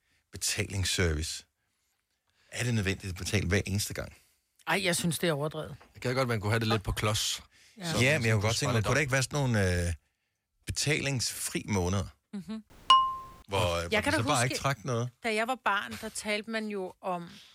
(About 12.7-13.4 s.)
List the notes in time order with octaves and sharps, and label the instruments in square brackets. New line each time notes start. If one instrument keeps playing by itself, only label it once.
[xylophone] C6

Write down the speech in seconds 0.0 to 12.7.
betalingsservice. Er det nødvendigt at betale hver eneste gang? Ej, jeg synes, det er overdrevet. Det kan godt, man kunne have det lidt på klods. Ja. Ja, men jeg kunne godt tænke mig, kunne der ikke være sådan nogle øh, betalingsfri måneder, Mm-hmm.